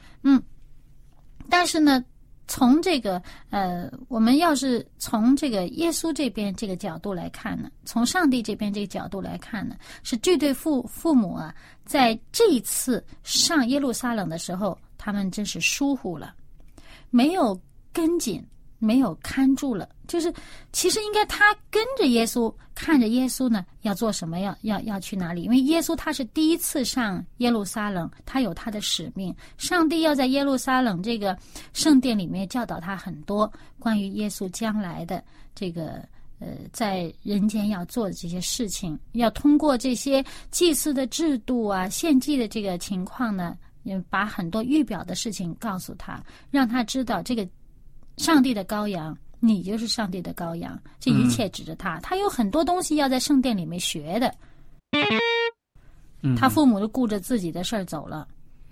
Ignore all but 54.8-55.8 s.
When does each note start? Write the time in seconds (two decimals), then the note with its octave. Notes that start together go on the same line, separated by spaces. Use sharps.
54.94 D4
55.02 G#4
55.10 A3
55.19 A#4